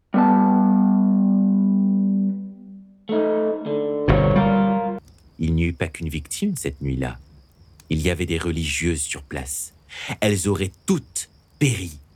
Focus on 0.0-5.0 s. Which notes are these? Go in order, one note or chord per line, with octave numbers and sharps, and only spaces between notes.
G3 B3 A5
A3 D#4
D3
G1 B2 C4 F#4 C#5
G3 F4 A#4